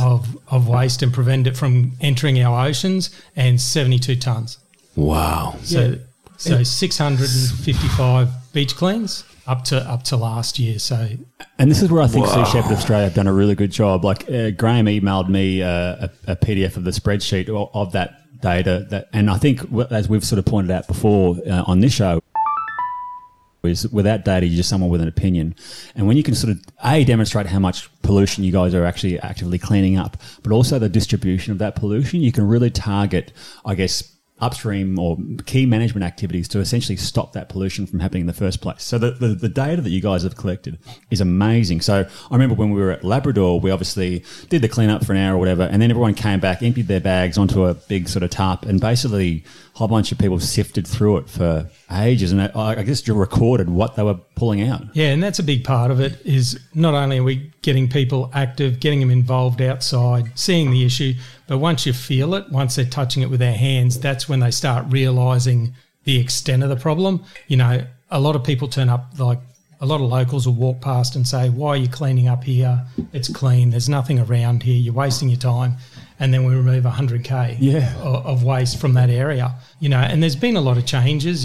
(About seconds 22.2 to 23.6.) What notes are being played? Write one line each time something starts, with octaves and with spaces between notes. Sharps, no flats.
A5
D6
E6
A6
B5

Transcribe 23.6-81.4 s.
is without data, you're just someone with an opinion. And when you can sort of a demonstrate how much pollution you guys are actually actively cleaning up, but also the distribution of that pollution, you can really target, I guess, upstream or key management activities to essentially stop that pollution from happening in the first place. So the, the, the data that you guys have collected is amazing. So I remember when we were at Labrador, we obviously did the cleanup for an hour or whatever, and then everyone came back, emptied their bags onto a big sort of tarp, and basically whole bunch of people sifted through it for ages. And I, I guess you recorded what they were pulling out. Yeah, and that's a big part of it. Is not only are we getting people active, getting them involved outside, seeing the issue, but once you feel it, once they're touching it with their hands, that's when they start realizing the extent of the problem. You know, a lot of people turn up like. A lot of locals will walk past and say, "Why are you cleaning up here? It's clean. There's nothing around here. You're wasting your time." And then we remove 100k Yeah. of, of waste from that area. You know, and there's been a lot of changes.